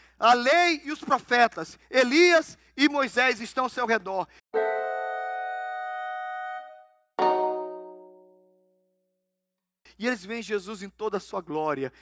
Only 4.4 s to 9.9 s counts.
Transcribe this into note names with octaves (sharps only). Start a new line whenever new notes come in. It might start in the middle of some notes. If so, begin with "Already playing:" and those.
A4 C5 D#5 E5 F#5
F#3 D#4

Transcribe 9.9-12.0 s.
E eles veem Jesus em toda a sua glória.